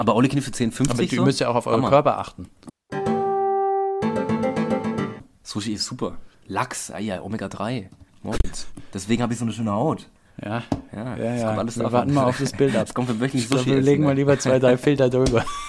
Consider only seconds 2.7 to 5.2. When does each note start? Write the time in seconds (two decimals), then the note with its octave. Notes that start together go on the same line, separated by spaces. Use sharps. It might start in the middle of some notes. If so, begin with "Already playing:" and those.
2.92 D3 G3 G4
3.06 E3 A3
4.02 E3 A3 A4
4.16 G3 C4
4.29 E3 A3
4.43 G3 C4
4.56 E3 A3
4.70 G3 C4
4.84 E3 A3
4.98 D3 G3